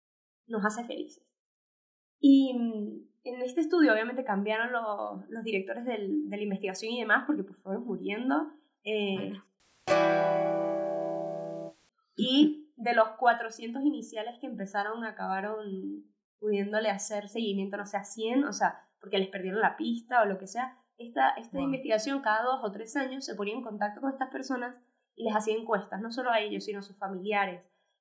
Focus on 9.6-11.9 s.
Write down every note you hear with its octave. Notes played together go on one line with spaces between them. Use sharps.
E3 G3 E4 F#4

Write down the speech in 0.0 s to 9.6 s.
nos hace felices? Y mm, en este estudio obviamente cambiaron los, los directores del, de la investigación y demás porque pues fueron muriendo. Eh,